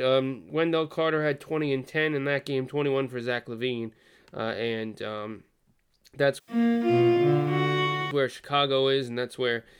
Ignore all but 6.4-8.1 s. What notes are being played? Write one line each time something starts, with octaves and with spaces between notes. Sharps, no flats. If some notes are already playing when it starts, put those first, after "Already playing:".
A#3
B2 F4
D3
F#4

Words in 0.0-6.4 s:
Um, Wendell Carter had 20 and 10 in that game, 21 for Zach LaVine. Uh, and um, that's